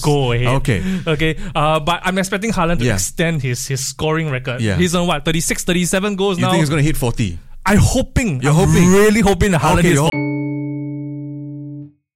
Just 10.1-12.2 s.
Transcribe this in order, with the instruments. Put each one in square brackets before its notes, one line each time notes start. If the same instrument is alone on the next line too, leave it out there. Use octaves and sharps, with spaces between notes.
[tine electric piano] C#3 D4 C#7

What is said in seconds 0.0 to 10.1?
Go ahead. Okay. Okay. Uh, but I'm expecting Haaland to extend his his scoring record. He's on what 36, 37 goals now. You now. think he's going to hit 40? I'm hoping. You're I'm hoping? Really hoping that Haaland Okay, is you're 40.